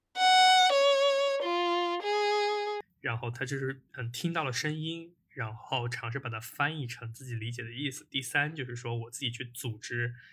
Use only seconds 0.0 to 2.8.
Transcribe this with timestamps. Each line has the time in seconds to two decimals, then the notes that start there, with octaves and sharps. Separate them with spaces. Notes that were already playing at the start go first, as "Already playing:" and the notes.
0.17 F#5
0.73 C#5
1.43 F4
2.02 G#4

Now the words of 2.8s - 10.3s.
然后它就是嗯听到了声音。然后尝试把它翻译成自己理解的意思。第三就是说我自己去组织